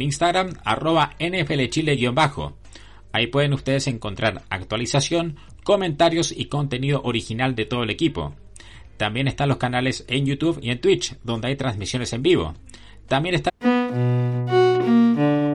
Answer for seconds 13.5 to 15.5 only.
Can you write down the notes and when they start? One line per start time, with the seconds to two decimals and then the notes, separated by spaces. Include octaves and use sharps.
13.62 B3
13.92 B2
14.49 F#4
14.82 A#3
15.17 D3